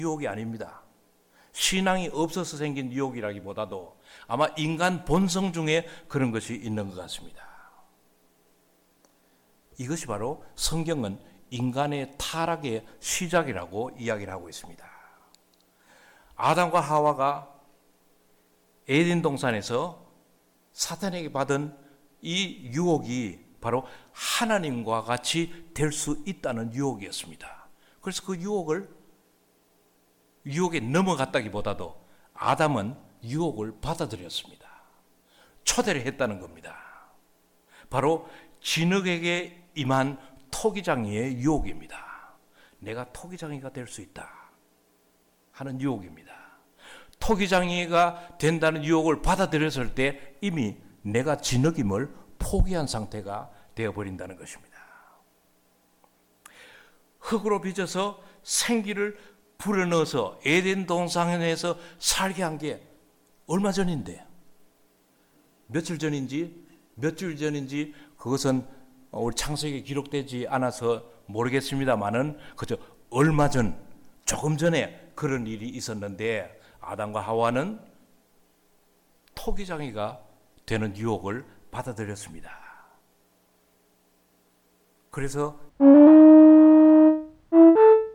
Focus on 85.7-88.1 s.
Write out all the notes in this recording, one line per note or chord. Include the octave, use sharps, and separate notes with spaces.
C#4
D4
D#4
E4
A4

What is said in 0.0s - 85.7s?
유혹이 아닙니다. 신앙이 없어서 생긴 유혹이라기보다도 아마 인간 본성 중에 그런 것이 있는 것 같습니다. 이것이 바로 성경은 인간의 타락의 시작이라고 이야기를 하고 있습니다. 아담과 하와가 에덴 동산에서 사탄에게 받은 이 유혹이 바로 하나님과 같이 될수 있다는 유혹이었습니다. 그래서 그 유혹을 유혹에 넘어갔다기보다도 아담은 유혹을 받아들였습니다. 초대를 했다는 겁니다. 바로 진흙에게 임한 토기장이의 유혹입니다. 내가 토기장이가 될수 있다 하는 유혹입니다. 토기장이가 된다는 유혹을 받아들였을 때 이미 내가 진흙임을 포기한 상태가 되어버린다는 것입니다. 흙으로 빚어서 생기를 불어넣어서 에덴 동산에서 살게 한게 얼마 전인데 며칠 전인지 몇주 전인지 그것은 우리 창세기에 기록되지 않아서 모르겠습니다만은 그저 얼마 전 조금 전에 그런 일이 있었는데 아담과 하와는 토기장이가 되는 유혹을 받아들였습니다. 그래서